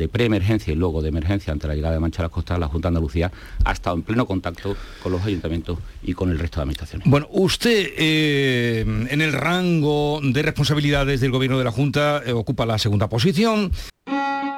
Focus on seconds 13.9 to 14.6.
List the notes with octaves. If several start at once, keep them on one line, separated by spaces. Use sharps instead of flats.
C#4